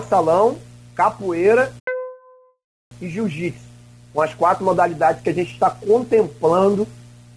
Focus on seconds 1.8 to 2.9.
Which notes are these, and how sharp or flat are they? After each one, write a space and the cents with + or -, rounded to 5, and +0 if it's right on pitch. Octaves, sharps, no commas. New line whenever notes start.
C5 -45